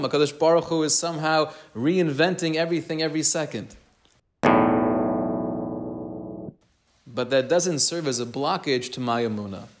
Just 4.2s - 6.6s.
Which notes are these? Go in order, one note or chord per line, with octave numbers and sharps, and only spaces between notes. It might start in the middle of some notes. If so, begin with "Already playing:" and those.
B1 E2 A2